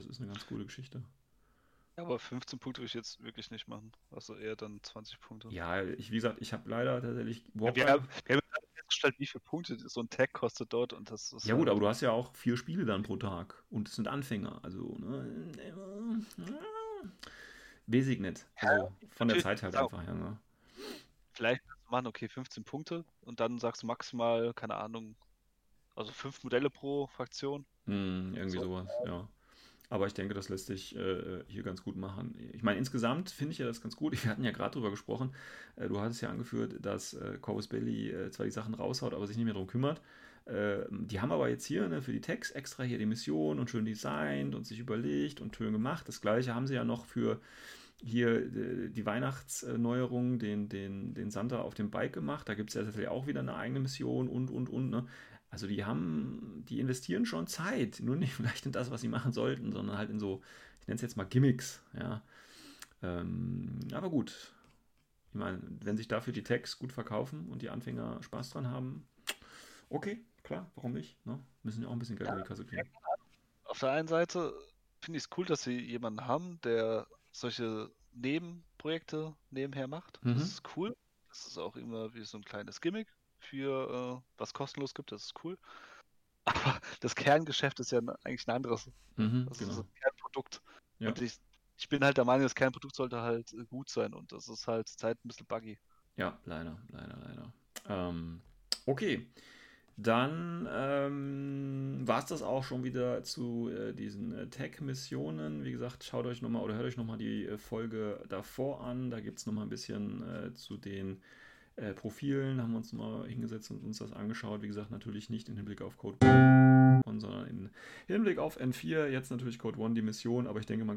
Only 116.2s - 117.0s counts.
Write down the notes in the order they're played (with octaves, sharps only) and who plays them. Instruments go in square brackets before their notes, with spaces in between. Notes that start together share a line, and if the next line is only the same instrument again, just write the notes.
[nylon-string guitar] C3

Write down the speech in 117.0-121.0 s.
One, sondern im Hinblick auf N4. Jetzt natürlich Code One die Mission, aber ich denke, man